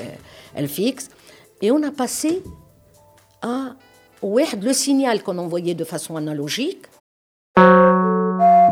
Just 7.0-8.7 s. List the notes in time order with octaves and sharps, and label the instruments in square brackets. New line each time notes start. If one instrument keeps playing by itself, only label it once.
[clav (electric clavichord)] F#3 [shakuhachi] C5
[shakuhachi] A4
F5